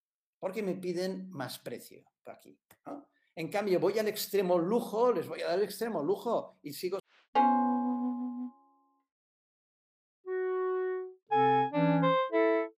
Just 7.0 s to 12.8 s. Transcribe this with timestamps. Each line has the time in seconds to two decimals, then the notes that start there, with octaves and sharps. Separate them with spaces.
7.35 B3 C#4 F4 C5
10.27 F#4
11.31 C3 C4 A4 G#5
11.73 E3 C#4 D4
12.03 C5
12.32 E4 A4